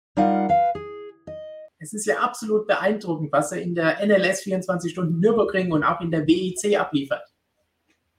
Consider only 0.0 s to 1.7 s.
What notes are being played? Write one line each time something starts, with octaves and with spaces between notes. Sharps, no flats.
G3 D#4 F4 A#4 F5 F#5
B4 F5
G#4
D#5